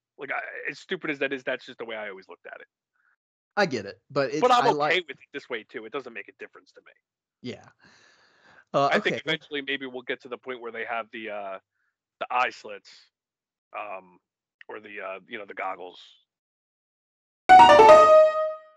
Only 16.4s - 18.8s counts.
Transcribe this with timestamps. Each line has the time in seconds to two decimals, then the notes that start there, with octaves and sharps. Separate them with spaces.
17.49 F#5
17.59 A#5
17.69 D5
17.79 A4
17.89 D#5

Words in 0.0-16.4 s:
Like I, as stupid as that is, that's just the way I always looked at it. I get it, but it, but I'm okay like, with it this way too. It doesn't make a difference to me. yeah. Uh, I okay. think eventually maybe we'll get to the point where they have the uh the eye slits, um, or the uh you know the goggles,